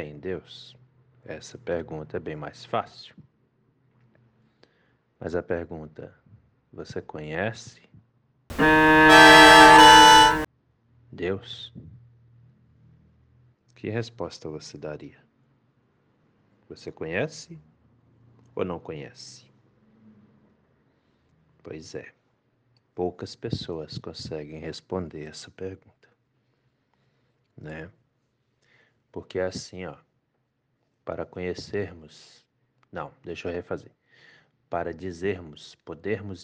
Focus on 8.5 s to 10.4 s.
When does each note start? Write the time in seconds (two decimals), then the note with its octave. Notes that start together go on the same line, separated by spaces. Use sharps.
8.60 D#3
9.09 G4 A4 E5
9.78 A4 B4